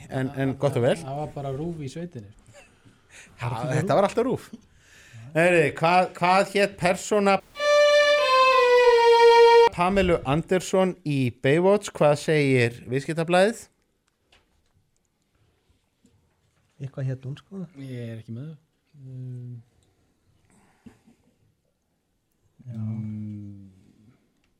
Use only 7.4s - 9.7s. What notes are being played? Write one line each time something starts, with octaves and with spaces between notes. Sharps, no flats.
D5
C5
B4
A#4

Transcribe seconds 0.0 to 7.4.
en, en gott og vel. Það var bara rúf í sveitinni sko. ha, þetta var alltaf rúf. Heri, hvað, hvað hétt persóna